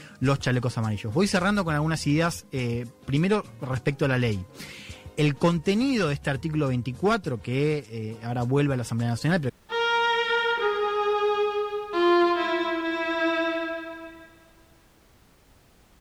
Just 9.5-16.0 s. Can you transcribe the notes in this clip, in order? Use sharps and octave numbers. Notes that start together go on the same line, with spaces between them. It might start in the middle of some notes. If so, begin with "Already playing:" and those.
A#4
G#4
F4
E4
E4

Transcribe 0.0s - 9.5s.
los chalecos amarillos. Voy cerrando con algunas ideas, eh, primero respecto a la ley. El contenido de este artículo 24, que eh, ahora vuelve a la Asamblea Nacional, pero